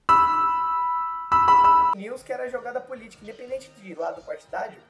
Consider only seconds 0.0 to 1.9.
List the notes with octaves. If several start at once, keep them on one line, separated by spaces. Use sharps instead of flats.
B5 E6
B5 E6
B5 E6
B5 E6